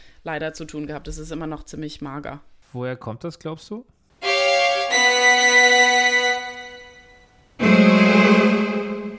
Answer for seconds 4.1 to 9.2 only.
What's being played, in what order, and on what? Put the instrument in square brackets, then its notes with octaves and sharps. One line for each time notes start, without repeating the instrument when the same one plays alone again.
[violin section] G4 C#5 F5
B3 F#5 B6
[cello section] F#3 G#3 A3 G#4 C5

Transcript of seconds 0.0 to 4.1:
leider zu tun gehabt. Das ist immer noch ziemlich mager. Woher kommt das, glaubst du?